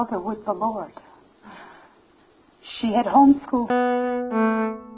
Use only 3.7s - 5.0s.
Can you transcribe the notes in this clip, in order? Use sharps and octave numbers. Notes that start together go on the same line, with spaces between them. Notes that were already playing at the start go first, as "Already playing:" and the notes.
Already playing: B3
A3